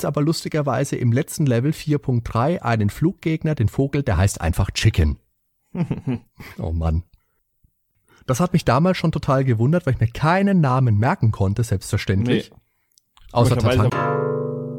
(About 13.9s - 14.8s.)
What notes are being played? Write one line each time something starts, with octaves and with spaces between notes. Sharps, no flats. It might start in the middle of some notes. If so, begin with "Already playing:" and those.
B2 D3 F4 G#4 A5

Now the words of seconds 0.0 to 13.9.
aber lustigerweise im letzten Level 4.3 einen Fluggegner, den Vogel, der heißt einfach Chicken. Oh Mann. Das hat mich damals schon total gewundert, weil ich mir keinen Namen merken konnte, selbstverständlich. Außer Komischerweise